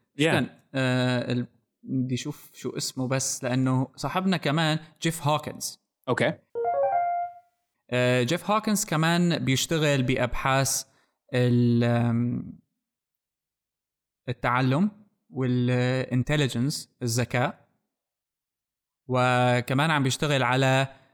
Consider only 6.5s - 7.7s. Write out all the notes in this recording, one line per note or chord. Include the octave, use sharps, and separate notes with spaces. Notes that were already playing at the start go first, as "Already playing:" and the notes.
A#4
F5
C#5
G5
F5